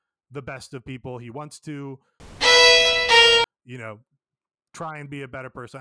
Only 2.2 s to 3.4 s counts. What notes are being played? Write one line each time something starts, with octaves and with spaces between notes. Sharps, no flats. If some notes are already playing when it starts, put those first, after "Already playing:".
B4 E5
A#4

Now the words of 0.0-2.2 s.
the best of people. He wants to,